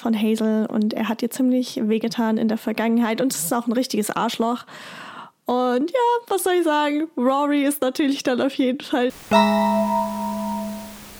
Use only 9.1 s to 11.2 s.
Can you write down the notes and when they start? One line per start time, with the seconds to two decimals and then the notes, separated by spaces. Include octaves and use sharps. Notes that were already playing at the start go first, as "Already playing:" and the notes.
9.31 G#3 E5 A#5 B5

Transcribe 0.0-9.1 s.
von Hazel und er hat ihr ziemlich wehgetan in der Vergangenheit und es ist auch ein richtiges Arschloch. Und ja, was soll ich sagen? Rory ist natürlich dann auf jeden Fall